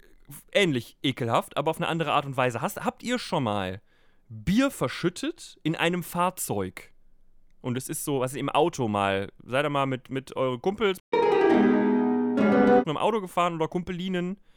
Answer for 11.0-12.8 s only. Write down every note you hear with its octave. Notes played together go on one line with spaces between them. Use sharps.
A#4
G#4
G4
E4
B2 G#3 D#4
G#2 G3 C#4
B3
B3